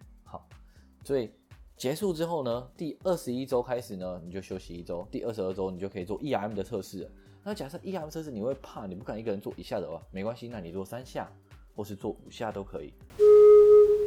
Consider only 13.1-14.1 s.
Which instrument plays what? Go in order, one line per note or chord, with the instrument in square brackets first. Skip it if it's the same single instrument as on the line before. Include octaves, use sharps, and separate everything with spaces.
[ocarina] G#4